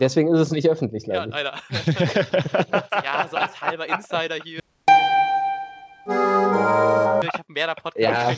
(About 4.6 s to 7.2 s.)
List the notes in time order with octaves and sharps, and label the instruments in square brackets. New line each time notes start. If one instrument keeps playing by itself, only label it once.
[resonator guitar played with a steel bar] G5
[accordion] G3 B3 G#4
A2 G#3 A#4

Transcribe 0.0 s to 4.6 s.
Deswegen ist es nicht öffentlich, glaube Ja, leider. ja, so als halber Insider hier.